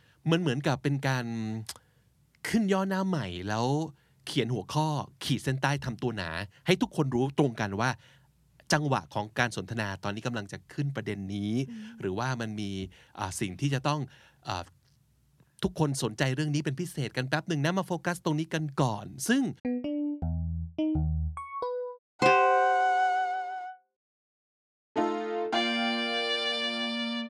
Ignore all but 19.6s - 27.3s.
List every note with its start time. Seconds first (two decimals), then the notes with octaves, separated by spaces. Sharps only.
19.65 B3
19.84 D4
20.22 E2
20.78 D#4
20.95 D#2
21.37 C#6
21.62 B4
22.22 G4 C5 F#5
24.96 A3 D#4 F4 A4
25.53 A#3 F4 D5 F5 G5